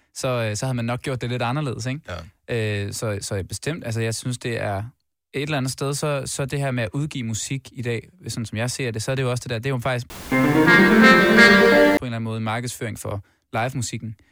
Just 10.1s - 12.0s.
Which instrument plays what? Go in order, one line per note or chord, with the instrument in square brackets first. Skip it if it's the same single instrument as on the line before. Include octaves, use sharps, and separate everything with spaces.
[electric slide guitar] C3
D3
D#3
[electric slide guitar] F3 [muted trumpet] A#3
[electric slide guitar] G3
A3
[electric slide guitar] G3 [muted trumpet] C4
[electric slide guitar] F3
G3
A3
[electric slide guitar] G3 [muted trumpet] A#3
[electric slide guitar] G3
A#3
D4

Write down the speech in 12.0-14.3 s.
på en eller anden måde markedsføring for live-musikken,